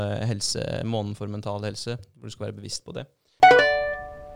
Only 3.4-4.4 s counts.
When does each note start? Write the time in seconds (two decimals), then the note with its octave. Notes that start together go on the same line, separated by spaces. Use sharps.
3.43 F#5
3.51 B4
3.59 D5